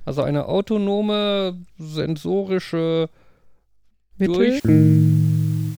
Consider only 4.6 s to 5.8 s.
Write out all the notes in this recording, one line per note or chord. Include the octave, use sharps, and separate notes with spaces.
A2 D#3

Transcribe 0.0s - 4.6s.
Also eine autonome sensorische Mittel?